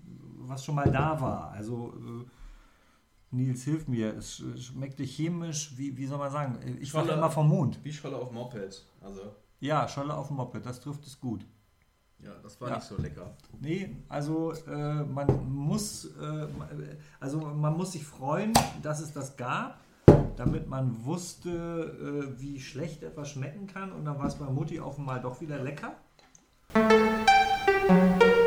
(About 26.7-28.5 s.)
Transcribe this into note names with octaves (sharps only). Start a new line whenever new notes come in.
A3
A4
G5
G4
F#3
A#4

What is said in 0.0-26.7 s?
was schon mal da war. Also äh, Nils, hilf mir, es sch- schmeckte chemisch, wie, wie soll man sagen, ich Scholle- immer vom Mond. Wie Scholle auf Moped. Also, Ja, Scholle auf dem Moped, das trifft es gut. ja, das war Ja. nicht so lecker. Nee, also äh, man muss äh, also man muss sich freuen, dass es das gab, damit man wusste, äh, wie schlecht etwas schmecken kann und dann war es bei Mutti auf einmal doch wieder lecker.